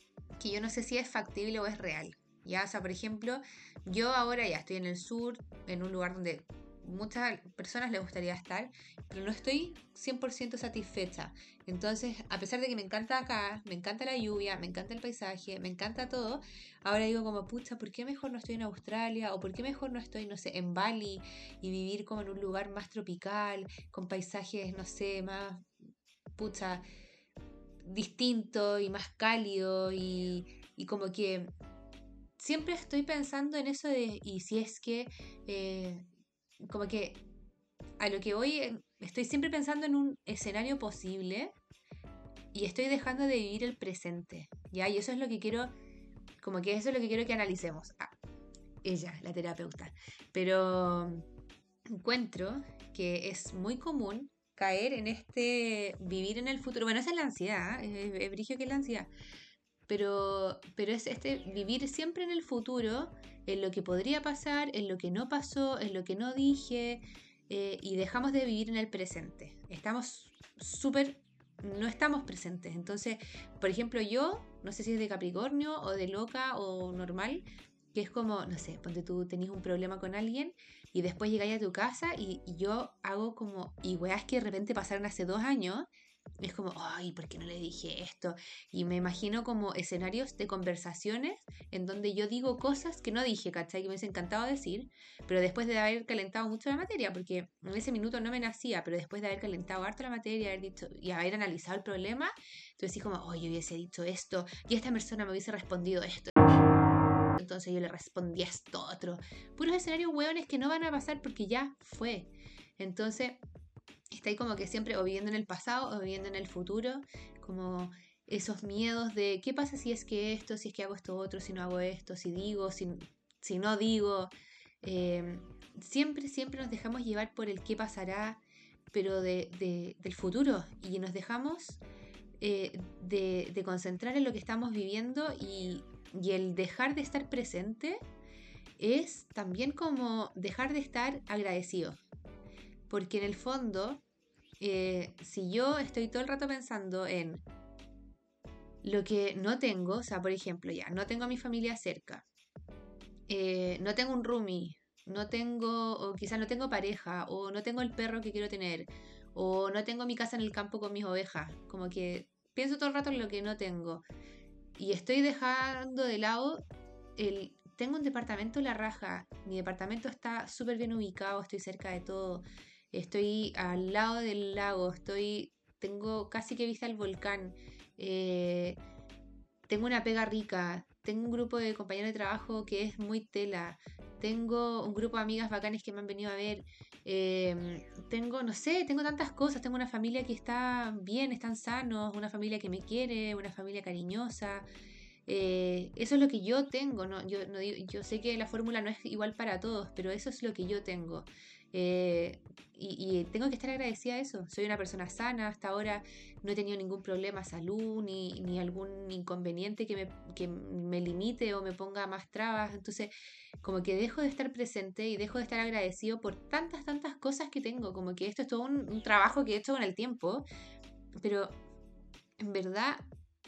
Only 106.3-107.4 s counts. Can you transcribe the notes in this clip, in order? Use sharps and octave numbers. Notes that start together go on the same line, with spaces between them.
G#1 F#2 D#3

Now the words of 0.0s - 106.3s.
que yo no sé si es factible o es real. Ya, o sea, por ejemplo, yo ahora ya estoy en el sur, en un lugar donde muchas personas les gustaría estar, pero no estoy 100% satisfecha. Entonces, a pesar de que me encanta acá, me encanta la lluvia, me encanta el paisaje, me encanta todo, ahora digo como, pucha, ¿por qué mejor no estoy en Australia? ¿O por qué mejor no estoy, no sé, en Bali y vivir como en un lugar más tropical, con paisajes, no sé, más, pucha, distinto y más cálido y, y como que siempre estoy pensando en eso de, y si es que eh, como que a lo que voy, eh, estoy siempre pensando en un escenario posible y estoy dejando de vivir el presente, ¿ya? Y eso es lo que quiero, como que eso es lo que quiero que analicemos. Ah, ella, la terapeuta. Pero encuentro que es muy común caer en este vivir en el futuro. Bueno, esa es la ansiedad, es, es brigio que es la ansiedad pero, pero es este vivir siempre en el futuro, en lo que podría pasar, en lo que no pasó, en lo que no dije, eh, y dejamos de vivir en el presente. Estamos súper no estamos presentes. Entonces, por ejemplo, yo, no sé si es de Capricornio o de loca o normal, que es como, no sé, ponte tú tenés un problema con alguien y después llegáis a tu casa y, yo hago como, y weas que de repente pasaron hace dos años es como, ay, ¿por qué no le dije esto? Y me imagino como escenarios de conversaciones en donde yo digo cosas que no dije, ¿cachai? Que me hubiese encantado decir, pero después de haber calentado mucho la materia, porque en ese minuto no me nacía, pero después de haber calentado harto la materia haber dicho, y haber analizado el problema, tú decís como, oh, yo hubiese dicho esto, y esta persona me hubiese respondido esto,